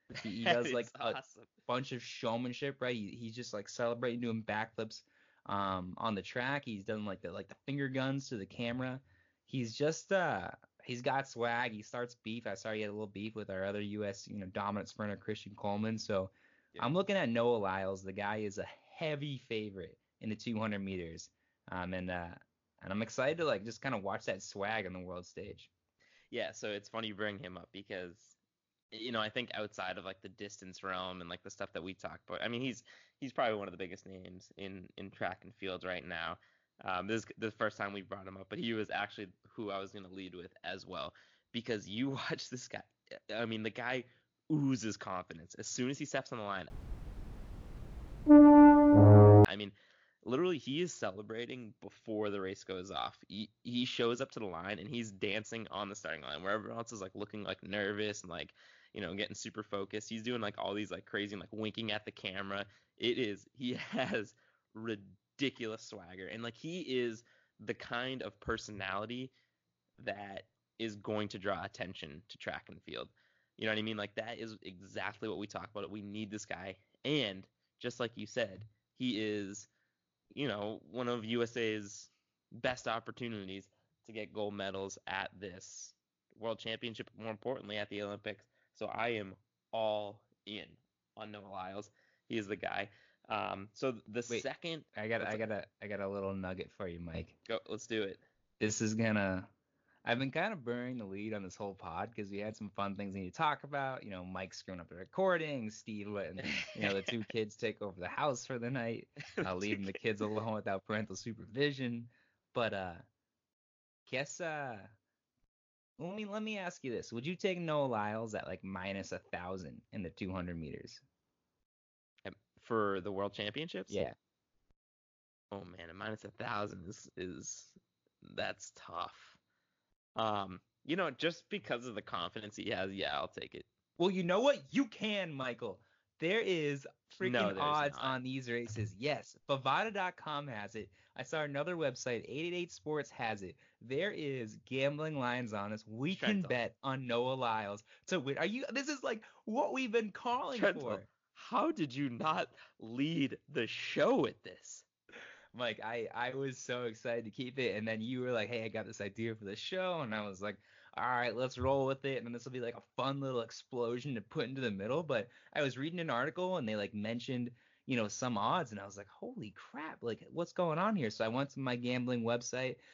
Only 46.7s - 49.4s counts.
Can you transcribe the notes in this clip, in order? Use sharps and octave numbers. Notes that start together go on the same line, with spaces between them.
D4
G#2